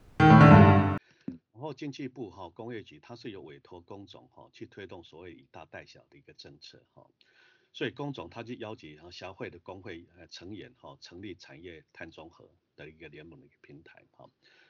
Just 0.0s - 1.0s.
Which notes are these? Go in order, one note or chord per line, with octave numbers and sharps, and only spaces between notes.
D#3
A2
D3
G2